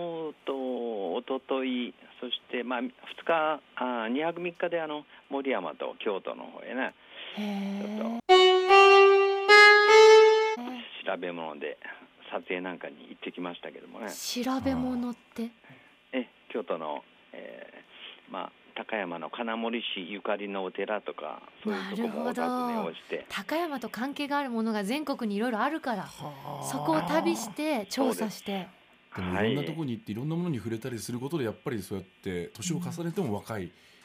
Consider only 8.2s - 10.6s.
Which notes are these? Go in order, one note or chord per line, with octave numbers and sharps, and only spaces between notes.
F#4
G4
G#4
A4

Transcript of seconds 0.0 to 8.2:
と一昨日そしてまあ2 日あ2泊3日であの森山と京都の方へね へちょっと